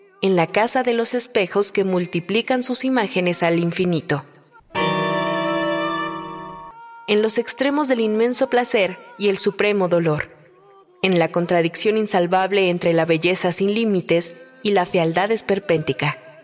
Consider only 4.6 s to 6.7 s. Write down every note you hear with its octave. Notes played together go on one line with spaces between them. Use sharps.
F#2 D#3 E3 E4 D5 A#5 C#6